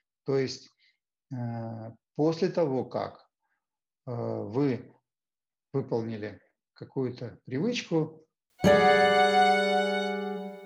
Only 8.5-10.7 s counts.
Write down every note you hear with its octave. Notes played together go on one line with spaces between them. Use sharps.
G3 G#4 D5 F#5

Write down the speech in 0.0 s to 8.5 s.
То есть после того, как вы выполнили какую-то привычку,